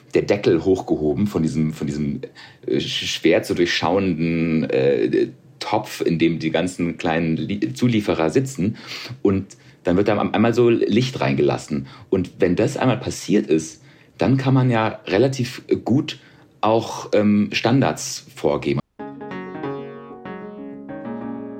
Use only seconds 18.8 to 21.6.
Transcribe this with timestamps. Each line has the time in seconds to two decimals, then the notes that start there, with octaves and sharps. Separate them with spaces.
18.99 C#3 G#3
19.16 G#3 A#3
19.31 F#3 F#4
19.46 F#4
19.55 D#3
19.63 C#3 C#5
19.78 A#3
19.94 A#3
20.10 F#4
20.25 F#3 G#3
20.41 G#3
20.58 C#4
20.73 G#3
20.89 D#3 C#5
21.05 A#2 G#3
21.21 A#2 C#4
21.36 G#3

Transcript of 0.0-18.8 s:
der Deckel hochgehoben von diesem, von diesem äh, schwer zu durchschauenden äh, Topf, in dem die ganzen kleinen Zulieferer sitzen. Und dann wird da einmal so Licht reingelassen. Und wenn das einmal passiert ist, dann kann man ja relativ gut auch ähm, Standards vorgeben.